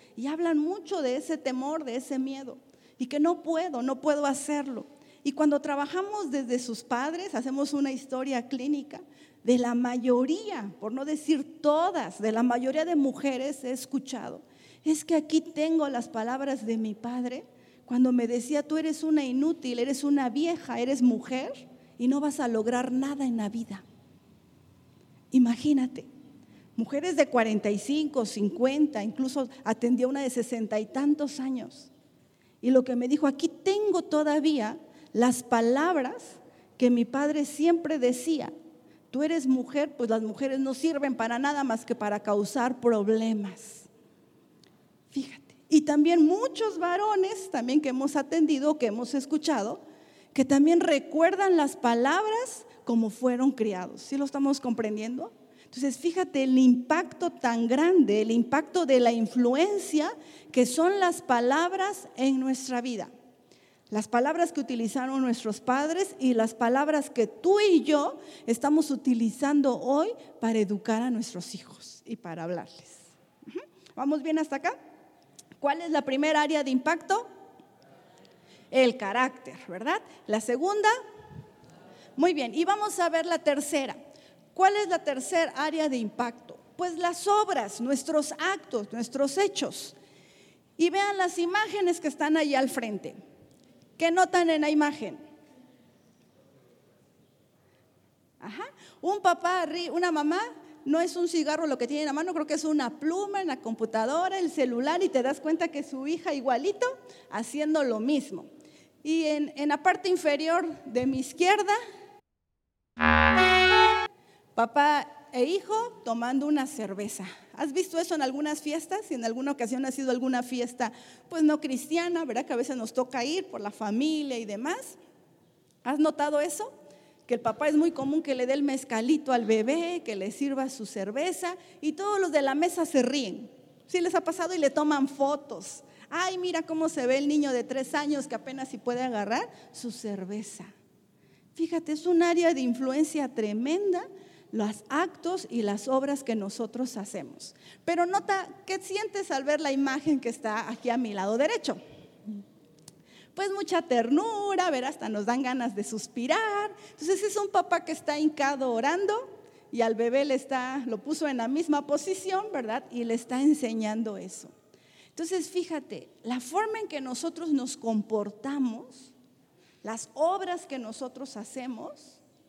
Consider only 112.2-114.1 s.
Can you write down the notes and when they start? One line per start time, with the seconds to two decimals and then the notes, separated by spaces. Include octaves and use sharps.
112.99 D#2
113.36 F#4 F#5
113.70 A4 G#5